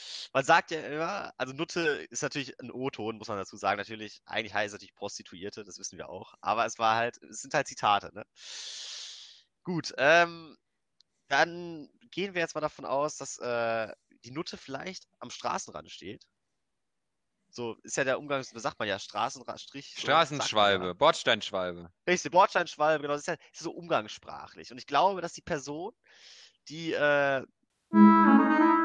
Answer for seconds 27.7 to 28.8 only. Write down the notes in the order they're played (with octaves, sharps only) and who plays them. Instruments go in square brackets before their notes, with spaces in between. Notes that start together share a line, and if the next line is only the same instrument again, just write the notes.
[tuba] G#3 [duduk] E4
[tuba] A3 [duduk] C#4
[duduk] D#4
D#4
E4